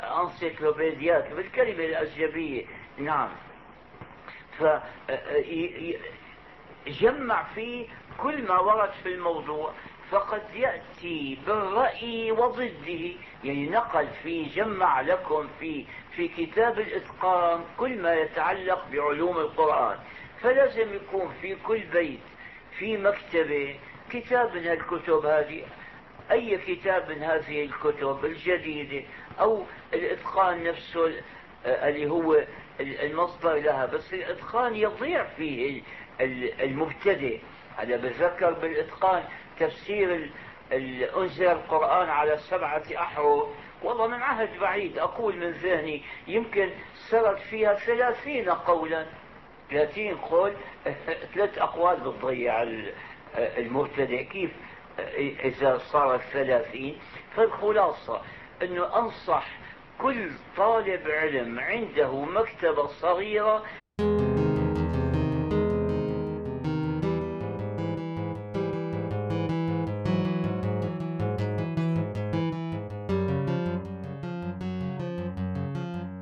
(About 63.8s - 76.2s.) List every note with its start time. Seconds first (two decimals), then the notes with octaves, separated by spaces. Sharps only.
63.99 E2 G#3
64.19 C3
64.37 D#3
64.56 E2
64.75 E2
64.93 C3
65.14 D#3
65.32 E2
65.51 E2 G#3
65.70 C3
65.89 D#3
66.08 E2
66.27 E2
66.45 C3
66.64 D#3
66.83 E2
67.02 E3 G3
67.21 E3
67.41 G#2
67.59 G#2
67.78 E3
67.97 E3
68.17 G#2
68.35 G#2
68.54 E3 G3
68.73 E3
68.93 G#2
69.11 G#2
69.30 E3
69.49 E3
69.68 G#2
69.87 G#2
70.06 E3 F#3
70.25 E3
70.44 G#2
70.63 G#2
70.82 E3
71.00 E3
71.20 G#2
71.38 G#2
71.58 E3
71.77 E3
71.96 G#2
72.15 G#2
72.33 E3
72.52 E3
72.72 G#2
72.90 G#2
73.09 F#2 G3
73.28 C#3
73.47 F3
73.66 F#2
73.85 F#2
74.04 C#3
74.23 F3
74.42 F#2
74.61 F#2 F#3
74.81 C#3
75.00 F3
75.18 F#2
75.37 F#2
75.55 C#3
75.75 F3
75.94 F#2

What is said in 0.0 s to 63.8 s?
أنسيكلوبيديات بالكلمة الأجنبية. نعم. ف جمع فيه كل ما ورد في الموضوع فقد يأتي بالرأي وضده. يعني نقل في جمع لكم في في كتاب الإتقان كل ما يتعلق بعلوم القرآن. فلازم يكون في كل بيت في مكتبة كتاب من الكتب هذه أي كتاب من هذه الكتب الجديدة أو الإتقان نفسه اللي هو المصدر لها. بس الإتقان يضيع فيه المبتدئ. أنا بتذكر بالإتقان تفسير أنزل القرآن على سبعة أحرف. والله من عهد بعيد أقول من ذهني يمكن سرت فيها ثلاثين قولا. ثلاثين قول ثلاث أقوال بتضيع المبتدئ. كيف إذا صارت ثلاثين؟ فالخلاصة أنه أنصح كل طالب علم عنده مكتبة صغيرة